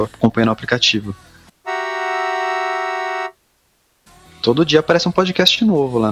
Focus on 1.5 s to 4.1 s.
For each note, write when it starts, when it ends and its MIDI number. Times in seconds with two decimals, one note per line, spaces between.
1.67 3.26 66
1.67 3.26 67
1.67 3.26 76
1.67 3.26 78
1.67 3.26 82
1.67 3.26 88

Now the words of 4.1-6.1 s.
Todo dia aparece um podcast novo lá.